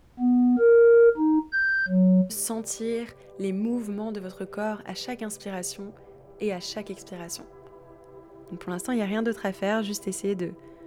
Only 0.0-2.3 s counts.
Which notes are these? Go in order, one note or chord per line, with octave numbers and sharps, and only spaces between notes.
B3
A#4
D#4
G6
F#3